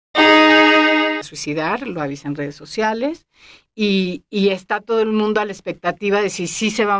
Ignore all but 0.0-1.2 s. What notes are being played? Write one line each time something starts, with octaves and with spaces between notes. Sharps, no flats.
D#4 G#4